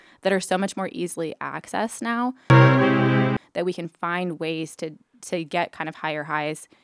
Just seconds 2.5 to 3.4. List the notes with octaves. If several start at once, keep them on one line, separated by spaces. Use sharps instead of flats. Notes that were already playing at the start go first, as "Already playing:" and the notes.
Already playing: C3 G3 C4 E4 A#4 C#5
G#3 C4 E4 G4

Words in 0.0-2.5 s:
that are so much more easily accessed now